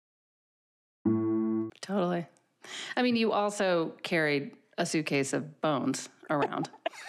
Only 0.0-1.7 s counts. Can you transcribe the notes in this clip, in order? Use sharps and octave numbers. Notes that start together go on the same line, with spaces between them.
A2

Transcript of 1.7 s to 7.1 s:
Totally. I mean, you also carried a suitcase of bones around.